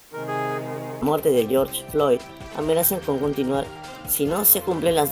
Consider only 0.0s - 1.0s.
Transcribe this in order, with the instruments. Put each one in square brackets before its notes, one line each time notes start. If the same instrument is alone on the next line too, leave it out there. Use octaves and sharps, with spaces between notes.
[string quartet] C3 D#3 G#3 [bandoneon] A#4
[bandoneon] G#4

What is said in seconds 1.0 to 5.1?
muerte de George Floyd amenazan con continuar si no se cumplen las